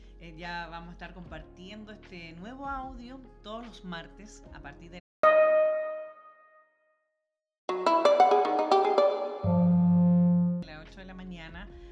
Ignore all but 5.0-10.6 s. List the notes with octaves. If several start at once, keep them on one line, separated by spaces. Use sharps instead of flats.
D#5
F#3
E4
D5
F#5
G#4
D#3
D#4
G4
G#4
D5
G2 F3